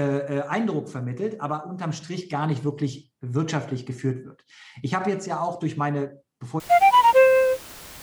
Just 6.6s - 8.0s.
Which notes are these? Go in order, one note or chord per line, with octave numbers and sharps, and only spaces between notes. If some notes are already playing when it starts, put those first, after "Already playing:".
F5
G5
B5
A#5
C5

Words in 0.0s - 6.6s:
äh, Eindruck vermittelt, aber unterm Strich gar nicht wirklich wirtschaftlich geführt wird. Ich habe jetzt ja auch durch meine, bevor